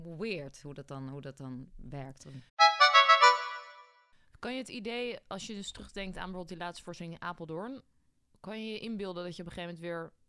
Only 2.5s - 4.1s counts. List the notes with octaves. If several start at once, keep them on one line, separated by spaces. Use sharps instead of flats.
E5 G#5
D5 F#5
C#5 E5
C#5 E5
B4 D5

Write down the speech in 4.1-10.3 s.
Kan je het idee, als je dus terugdenkt aan bijvoorbeeld die laatste voorstelling in Apeldoorn... kan je je inbeelden dat je op een gegeven moment weer